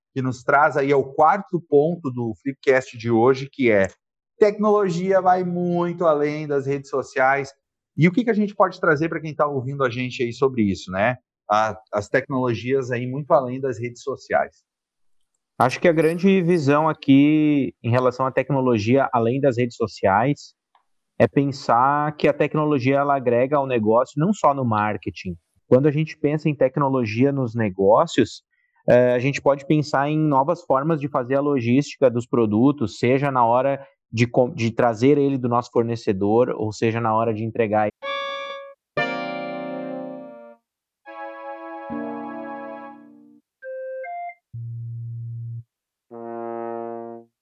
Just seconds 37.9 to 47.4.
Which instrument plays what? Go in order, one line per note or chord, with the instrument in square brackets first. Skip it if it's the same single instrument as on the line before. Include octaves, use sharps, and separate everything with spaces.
[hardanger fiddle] C#5 D6
[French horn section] D#3 F#3 C4 [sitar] A#3 D5
[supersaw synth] E4 C#5 G#5
[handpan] A#3 D4
[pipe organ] C5
F5
[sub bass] A#2
[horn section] A#2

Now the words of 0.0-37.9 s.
Que nos traz aí ao quarto ponto do Flipcast de hoje, que é tecnologia vai muito além das redes sociais. E o que, que a gente pode trazer para quem está ouvindo a gente aí sobre isso, né? A, as tecnologias aí muito além das redes sociais. Acho que a grande visão aqui em relação à tecnologia, além das redes sociais, é pensar que a tecnologia ela agrega ao negócio não só no marketing. Quando a gente pensa em tecnologia nos negócios, é, a gente pode pensar em novas formas de fazer a logística dos produtos, seja na hora de, de trazer ele do nosso fornecedor, ou seja na hora de entregar